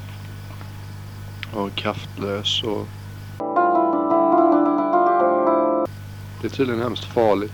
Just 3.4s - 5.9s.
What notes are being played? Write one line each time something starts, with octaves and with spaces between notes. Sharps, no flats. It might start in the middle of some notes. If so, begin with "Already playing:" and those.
Already playing: A2 E3 G3 A3 D4
F4
E4
D4
D3 G3 E4
F4
E4
D4
E4
E4
F4
G4
A2 F3 A3
E4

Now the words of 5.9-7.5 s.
det är tydligen hemskt farligt.